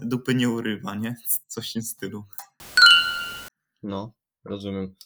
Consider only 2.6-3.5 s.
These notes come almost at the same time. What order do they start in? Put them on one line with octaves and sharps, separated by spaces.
F#6 F6 F#7 F7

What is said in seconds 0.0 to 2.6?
dupy nie urywa, nie? Coś w tym stylu.